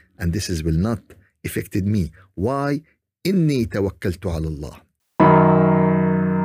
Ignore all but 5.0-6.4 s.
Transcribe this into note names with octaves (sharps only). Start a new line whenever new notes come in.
F#2 D#3 F#3 B5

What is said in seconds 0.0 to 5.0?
and this is will not affected me. Why? إني توكلت على الله.